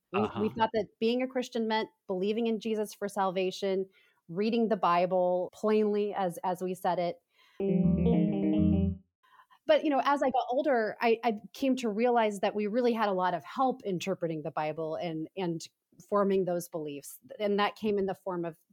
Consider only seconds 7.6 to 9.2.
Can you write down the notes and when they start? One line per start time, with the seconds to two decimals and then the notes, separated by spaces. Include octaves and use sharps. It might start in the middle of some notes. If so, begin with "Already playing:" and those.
Already playing: G3
7.68 F3
7.84 D#2
7.98 F3
8.06 A#3
8.13 D#3 G#3
8.28 D#3 G3
8.43 D#3
8.53 F2 G#3
8.72 G3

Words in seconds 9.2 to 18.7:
But you know, as I got older, I, I came to realize that we really had a lot of help interpreting the Bible and and forming those beliefs, and that came in the form of